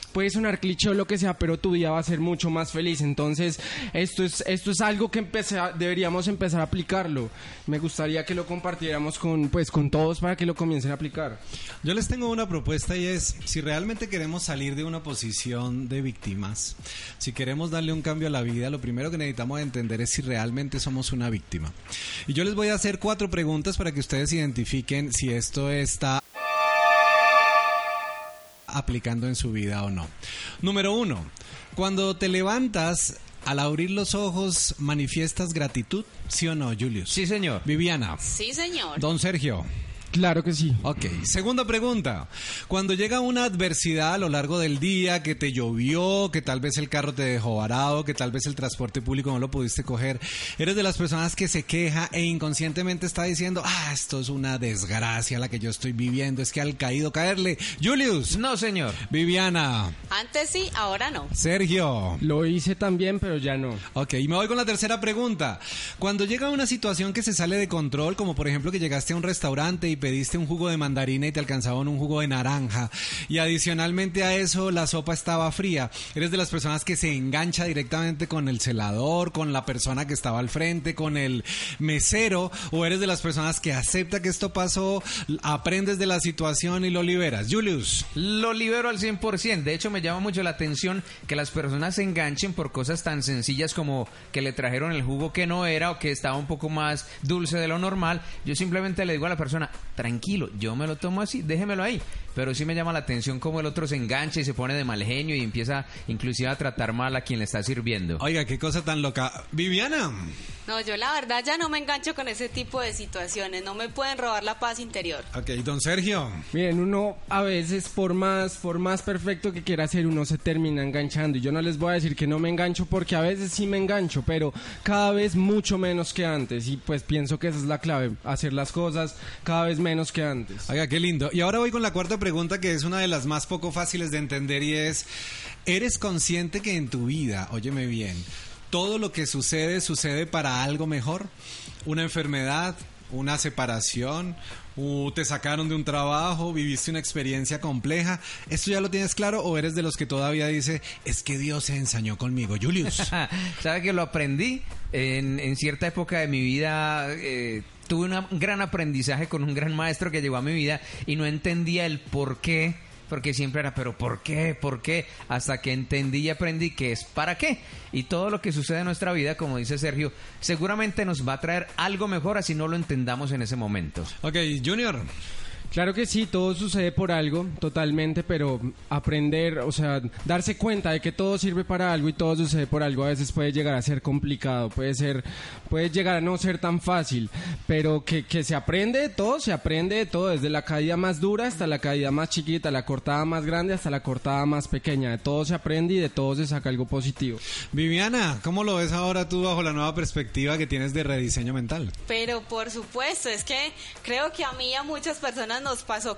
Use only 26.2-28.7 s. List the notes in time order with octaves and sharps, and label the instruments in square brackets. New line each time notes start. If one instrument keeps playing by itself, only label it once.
[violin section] D#5 F5 A5 D6